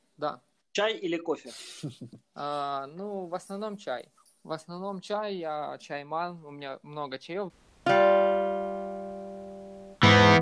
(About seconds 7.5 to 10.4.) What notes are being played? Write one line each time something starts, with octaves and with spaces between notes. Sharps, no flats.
G3 F4
G#2 E3 B3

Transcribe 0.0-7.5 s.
да. Чай или кофе? А, ну в основном чай. В основном чай, я чайман, у меня много чаев